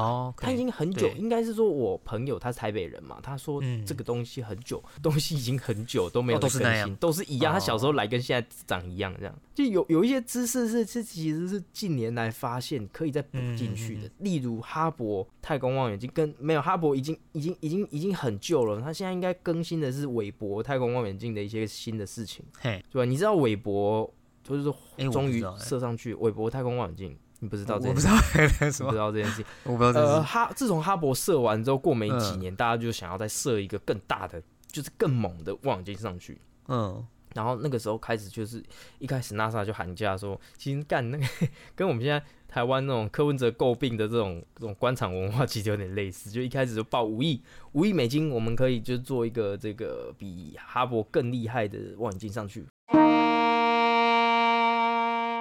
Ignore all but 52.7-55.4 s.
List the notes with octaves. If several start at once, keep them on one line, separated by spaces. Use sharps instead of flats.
A#3 D#4